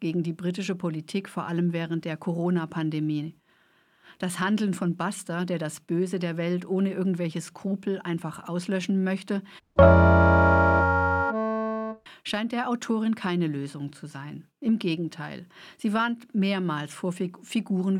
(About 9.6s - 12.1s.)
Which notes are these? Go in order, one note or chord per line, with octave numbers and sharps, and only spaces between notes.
F2 G#3 C#4 E4 A#4 C#5 D5 E5
A3